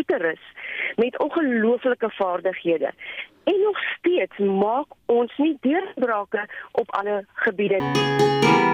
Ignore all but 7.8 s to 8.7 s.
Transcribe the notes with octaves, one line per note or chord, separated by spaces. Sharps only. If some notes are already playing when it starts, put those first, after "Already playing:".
Already playing: C#3 B3
G#4
G#4
E3 G3 B3 A#4